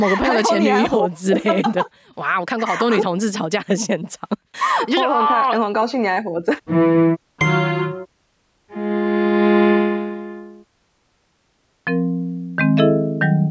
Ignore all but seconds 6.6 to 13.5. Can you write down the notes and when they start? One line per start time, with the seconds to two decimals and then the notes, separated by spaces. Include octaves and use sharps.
6.71 E3
7.41 D#3 F#3 F4 C6
8.73 G#3 F4
11.87 F3 C4 A#4
12.58 D#3 G#3 C4
12.77 E4 G#4 A4 D#5 E5
13.21 D#3 F#3 G3